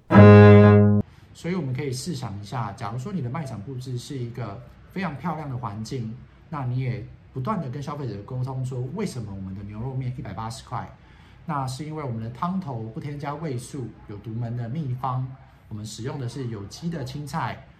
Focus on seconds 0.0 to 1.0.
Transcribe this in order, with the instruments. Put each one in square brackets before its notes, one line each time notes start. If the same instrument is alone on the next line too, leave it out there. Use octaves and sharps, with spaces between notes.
[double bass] G#2 G#3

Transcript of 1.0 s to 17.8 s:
所以我们可以试想一下，假如说你的卖场布置是一个非常漂亮的环境，那你也不断的跟消费者沟通说，为什么我们的牛肉面一百八十块？那是因为我们的汤头不添加味素，有独门的秘方，我们使用的是有机的青菜，